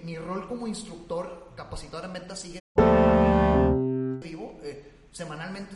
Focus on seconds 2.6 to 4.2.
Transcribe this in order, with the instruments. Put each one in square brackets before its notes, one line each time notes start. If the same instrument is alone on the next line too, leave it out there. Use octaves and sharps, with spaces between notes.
[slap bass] D2 A#3 [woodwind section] F3 A3 [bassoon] G3 [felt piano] A4
[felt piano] C3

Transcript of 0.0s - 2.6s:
mi rol como instructor, capacitador en ventas sigue